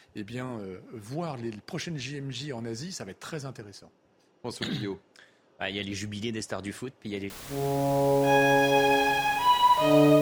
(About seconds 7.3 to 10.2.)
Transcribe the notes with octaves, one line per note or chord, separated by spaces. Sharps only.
C#3
G#5
B5
D3 D#5